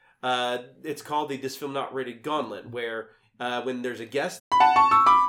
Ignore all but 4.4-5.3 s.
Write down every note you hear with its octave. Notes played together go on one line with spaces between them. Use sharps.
B5
F#5 A5
A5 C#6
C#6 E6
B5 D6